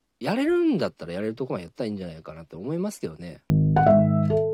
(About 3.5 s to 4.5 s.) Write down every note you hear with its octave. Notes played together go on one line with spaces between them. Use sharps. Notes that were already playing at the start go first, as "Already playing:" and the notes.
Already playing: G#1
F#5
G#2 D#3 E5
A4